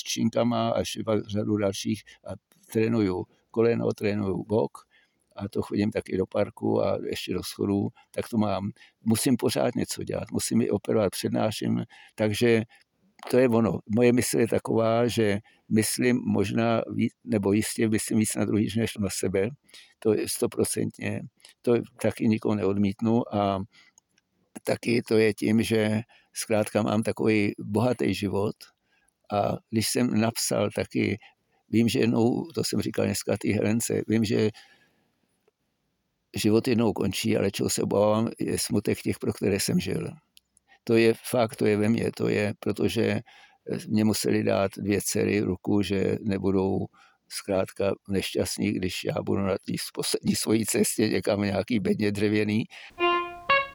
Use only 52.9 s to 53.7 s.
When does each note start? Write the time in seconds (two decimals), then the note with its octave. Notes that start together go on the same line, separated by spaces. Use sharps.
52.99 F4
53.50 C#5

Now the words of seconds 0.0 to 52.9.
činkama až pak řadu dalších a trénuju koleno, trénuju bok a to chodím taky do parku a ještě do schodů, tak to mám. Musím pořád něco dělat, musím i operovat, přednáším, takže to je ono. Moje mysl je taková, že myslím možná, nebo jistě myslím víc na druhý než na sebe. To je stoprocentně. To taky nikoho neodmítnu a taky to je tím, že zkrátka mám takový bohatý život a když jsem napsal taky, vím, že jednou, to jsem říkal dneska té Helence, vím, že život jednou končí, ale čeho se obávám, je smutek těch, pro které jsem žil. To je fakt, to je ve mně, to je, protože mě museli dát dvě dcery ruku, že nebudou zkrátka nešťastní, když já budu na té poslední svojí cestě někam nějaký bedně dřevěný